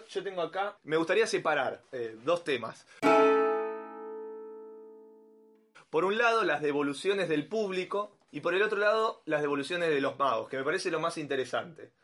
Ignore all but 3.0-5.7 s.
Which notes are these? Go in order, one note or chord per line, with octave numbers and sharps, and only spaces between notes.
A3 C#4 D#4 E4 A4 G#5